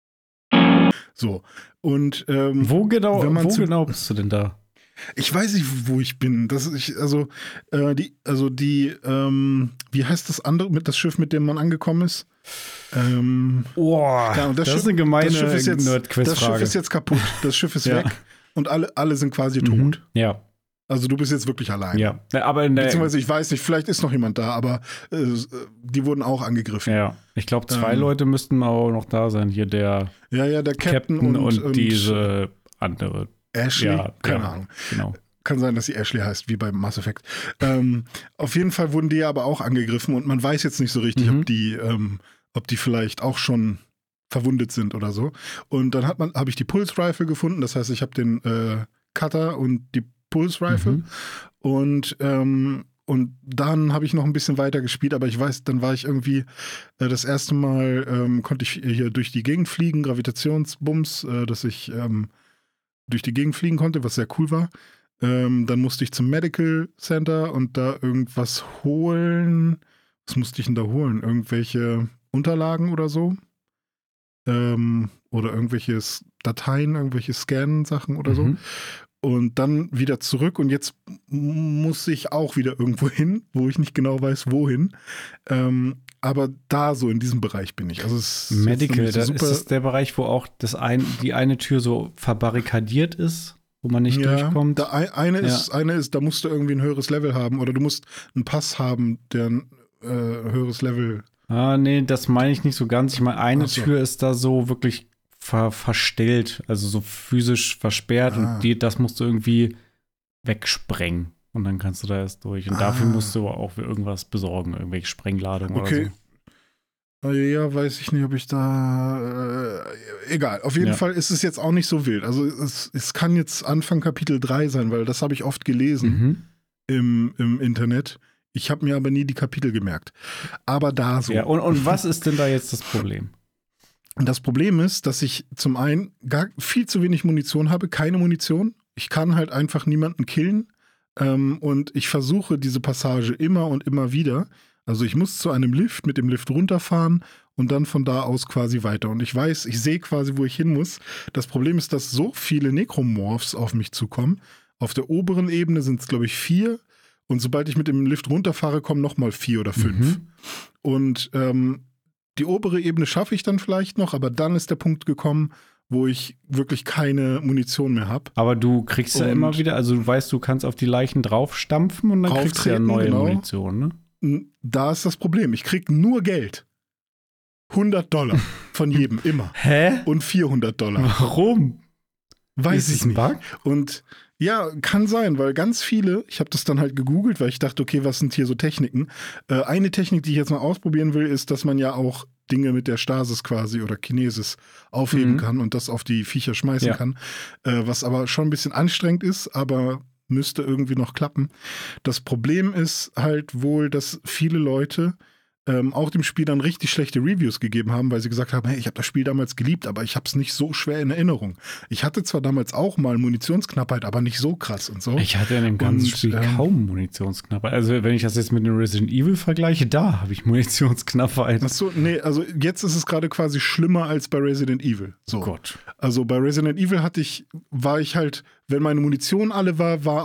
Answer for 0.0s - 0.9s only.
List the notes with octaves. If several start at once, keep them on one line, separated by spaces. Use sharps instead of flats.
G2 F3 A#3 C#4